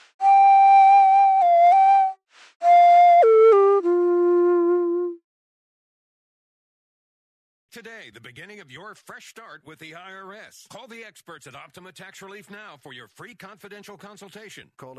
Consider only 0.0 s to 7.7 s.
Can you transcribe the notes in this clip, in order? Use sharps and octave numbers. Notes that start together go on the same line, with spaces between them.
G5
F5
G5
F5
A4
G4
F4